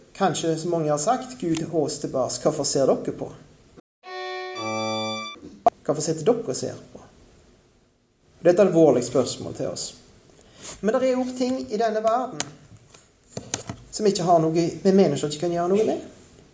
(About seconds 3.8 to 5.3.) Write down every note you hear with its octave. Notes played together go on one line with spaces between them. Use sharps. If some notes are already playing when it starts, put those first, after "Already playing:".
F#4 D5
A2 E4 D6